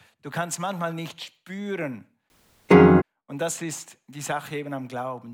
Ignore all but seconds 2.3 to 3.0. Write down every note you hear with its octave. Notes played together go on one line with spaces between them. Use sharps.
F2 D#3 F#3 C#4 G#4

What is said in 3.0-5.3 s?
und das ist die Sache eben am Glauben.